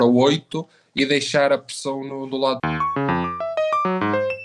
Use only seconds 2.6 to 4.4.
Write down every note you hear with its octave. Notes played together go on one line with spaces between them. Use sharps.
D#2
C#6
C#3
F2
D6
E5
D#5
D6
F#3
G#2
C5
E7